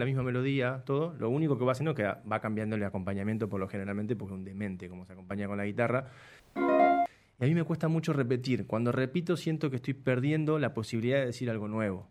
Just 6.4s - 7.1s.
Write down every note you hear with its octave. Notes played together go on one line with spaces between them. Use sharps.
C#4 F4 B4 F5
D#5
F5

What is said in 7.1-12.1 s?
Y a mí me cuesta mucho repetir. Cuando repito siento que estoy perdiendo la posibilidad de decir algo nuevo.